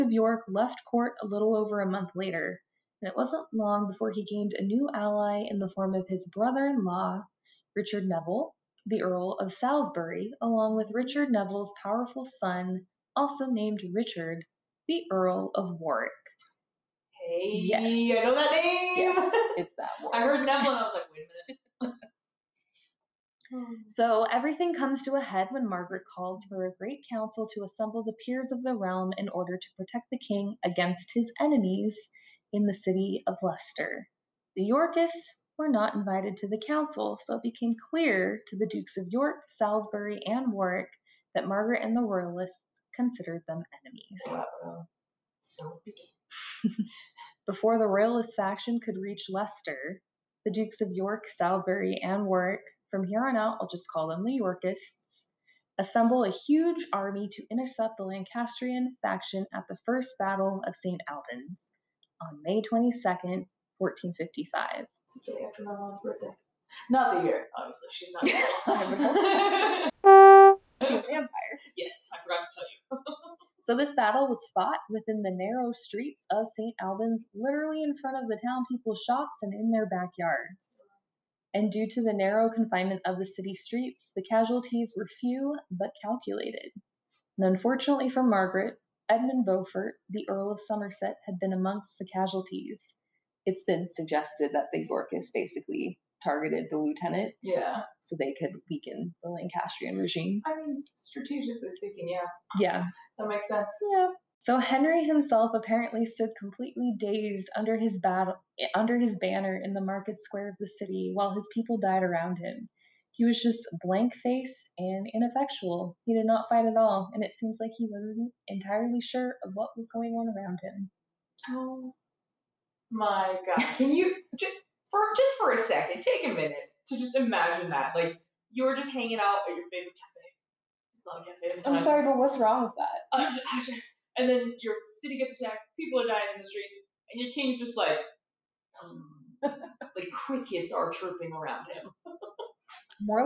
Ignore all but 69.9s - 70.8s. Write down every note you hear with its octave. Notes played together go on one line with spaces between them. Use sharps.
G4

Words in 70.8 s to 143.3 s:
She's a vampire. Yes, I forgot to tell you. So this battle was fought within the narrow streets of St. Albans, literally in front of the town people's shops and in their backyards. And due to the narrow confinement of the city streets, the casualties were few but calculated. And unfortunately for Margaret, Edmund Beaufort, the Earl of Somerset, had been amongst the casualties. It's been suggested that the Yorkists basically targeted the lieutenant Yeah. so they could weaken the Lancastrian regime. I mean, strategically speaking, yeah, Yeah. that makes sense. Yeah. So Henry himself apparently stood completely dazed under his battle under his banner in the market square of the city while his people died around him. He was just blank faced and ineffectual. He did not fight at all, and it seems like he wasn't entirely sure of what was going on around him. Oh my god! Can you just for just for a second take a minute to just imagine that? Like you're just hanging out at your favorite cafe. It's not a cafe. At the time. but what's wrong with that? Uh, and then your city gets attacked. People are dying in the streets, and your king's just like, like crickets are chirping around him. More